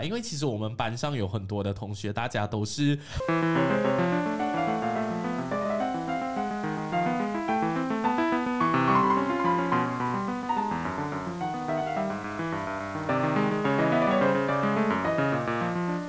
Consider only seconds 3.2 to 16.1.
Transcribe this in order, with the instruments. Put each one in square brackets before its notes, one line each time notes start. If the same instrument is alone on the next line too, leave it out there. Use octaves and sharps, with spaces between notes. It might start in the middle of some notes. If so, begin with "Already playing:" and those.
Already playing: [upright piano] C5
[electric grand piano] E3
E3
[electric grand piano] C3 [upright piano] C#5
[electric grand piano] G#3 [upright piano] C5
[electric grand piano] C3 [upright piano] C#5
[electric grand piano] F3
D4
A3
[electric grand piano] D4 [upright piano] F#5
[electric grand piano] E3 [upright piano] F5
[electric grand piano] A3 [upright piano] F#5
[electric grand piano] A#2 [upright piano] F5
[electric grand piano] A3 [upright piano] E5
[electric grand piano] F3
B3
C3
[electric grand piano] G#3 [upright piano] D5
[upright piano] D#5
[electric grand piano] G#3 [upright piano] E5
[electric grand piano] C4 [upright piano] F#5
[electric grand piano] E3
[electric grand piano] C4 [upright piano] F5
[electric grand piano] C4
[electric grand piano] G#3 [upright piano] F#5
[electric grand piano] G#3
D#3
D#3
[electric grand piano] F3 [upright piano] F5
[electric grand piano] B3
G#3
E4
[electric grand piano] A3 [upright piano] G5
[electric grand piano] E3
C4
A3
[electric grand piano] B3 [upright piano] A5
[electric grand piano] E4
B3
B3
[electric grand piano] E3 [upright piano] C#6
[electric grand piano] C3
[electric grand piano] G3 [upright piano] C#6
[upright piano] C6
[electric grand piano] C3 [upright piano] B5
[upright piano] C6
[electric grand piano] C#4
F4
[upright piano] C6
[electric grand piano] F3 [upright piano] B5
[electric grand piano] C#4
[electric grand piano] B2 [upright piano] C6
[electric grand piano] B2
[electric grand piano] B2 [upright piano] B5
[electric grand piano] G3
B3
B3
[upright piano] A#5
[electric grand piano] G#3 [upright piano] A5
[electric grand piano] E2
F#2
D3
F#2
F3
[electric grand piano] D#3 [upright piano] F#5
[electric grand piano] B3
[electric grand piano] D#3 [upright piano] E5
[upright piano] F#5
[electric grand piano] D#3 [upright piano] F5
[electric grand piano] G3 [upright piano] E5
[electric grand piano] G#2
G#2
E3
G2
G2
G2
D#3
[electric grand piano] C3 [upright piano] D5
[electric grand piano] D#3
G#3
G#3
[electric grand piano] C#3 [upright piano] C#5
[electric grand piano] E3 [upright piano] D#5
[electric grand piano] B3 [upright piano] E5
[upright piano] D5
[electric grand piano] G3 [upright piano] C#5
[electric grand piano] C#3 [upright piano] C5
[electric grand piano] C#3
[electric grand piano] C#3 [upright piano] D5
[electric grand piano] G#3
A3
F#2
[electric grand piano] E3 [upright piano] D#5
[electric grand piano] C#3
A#2
A#2
F3
F3
D4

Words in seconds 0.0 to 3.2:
因为其实我们班上有很多的同学，大家都是